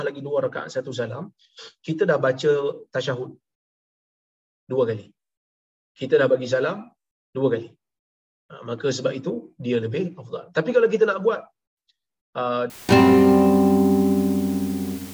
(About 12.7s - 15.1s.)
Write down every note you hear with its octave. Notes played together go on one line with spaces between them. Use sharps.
F#2 G3 C4